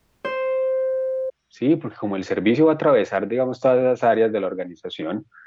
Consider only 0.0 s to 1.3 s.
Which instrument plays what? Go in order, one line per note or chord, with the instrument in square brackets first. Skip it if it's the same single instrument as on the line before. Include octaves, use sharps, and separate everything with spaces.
[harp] C5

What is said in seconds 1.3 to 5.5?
¿sí? Porque como el servicio va a atravesar, digamos, todas las áreas de la organización,